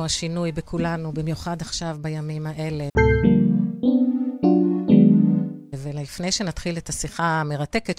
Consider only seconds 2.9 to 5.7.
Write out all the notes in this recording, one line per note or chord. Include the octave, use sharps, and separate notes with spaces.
C#2 G#2 B2 A4 G6 C7
D3 F3 G3 A#3
B3 C4 D4
F#3 D4 F4 F#4
D#3 F#3 G#3 B3 D4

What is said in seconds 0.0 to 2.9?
השינוי בכולנו, במיוחד עכשיו בימים האלה.